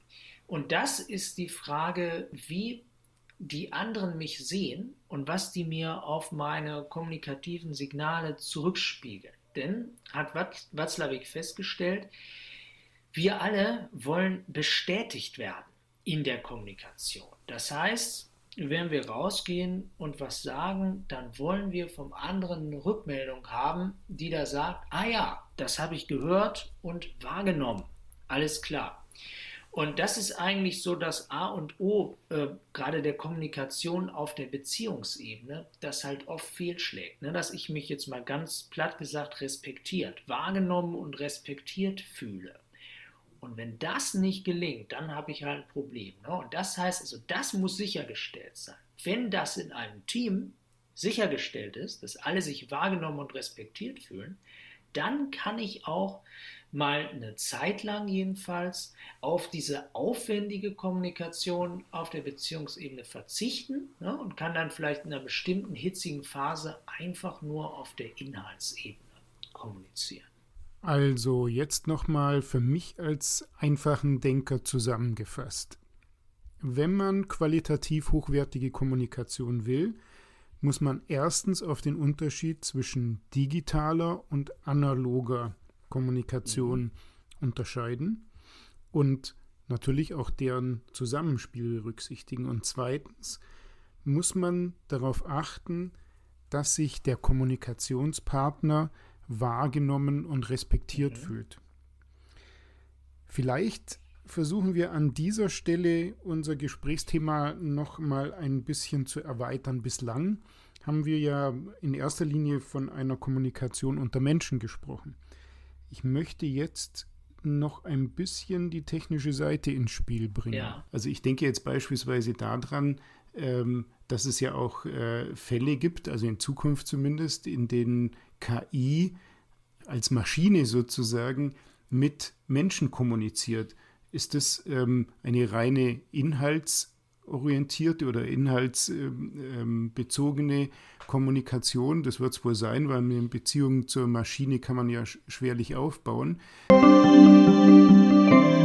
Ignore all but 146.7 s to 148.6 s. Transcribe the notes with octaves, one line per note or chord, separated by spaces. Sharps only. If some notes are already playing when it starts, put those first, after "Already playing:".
Already playing: G3 C4 C5
D4
G3
D4
G3
D4
G3
D4
D5
E3 C4 C5